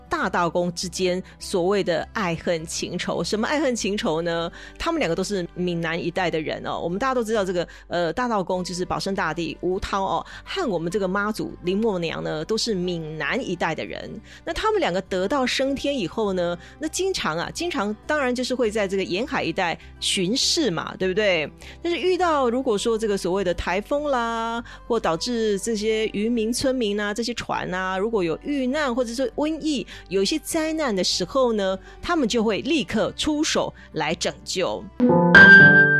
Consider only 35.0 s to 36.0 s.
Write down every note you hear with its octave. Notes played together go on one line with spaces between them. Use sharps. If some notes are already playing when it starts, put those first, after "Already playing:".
Already playing: B3
F3
G3 G6
D3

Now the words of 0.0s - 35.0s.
大道公之间所谓的爱恨情仇，什么爱恨情仇呢？他们两个都是闽南一代的人哦。我们大家都知道，这个呃大道公就是保生大帝吴涛哦，和我们这个妈祖林默娘呢，都是闽南一代的人。那他们两个得道升天以后呢，那经常啊，经常当然就是会在这个沿海一带巡视嘛，对不对？但是遇到如果说这个所谓的台风啦，或导致这些渔民村民啊，这些船啊，如果有遇难或者是瘟疫。有一些灾难的时候呢，他们就会立刻出手来拯救。